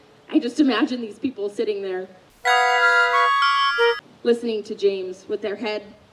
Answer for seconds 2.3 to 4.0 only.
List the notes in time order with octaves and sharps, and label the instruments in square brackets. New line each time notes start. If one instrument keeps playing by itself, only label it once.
[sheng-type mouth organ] B4 F5 [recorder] F#5 [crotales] D#6 G#6 B6
[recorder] F6
C#6
[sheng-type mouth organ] D6 [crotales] F6
[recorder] A#4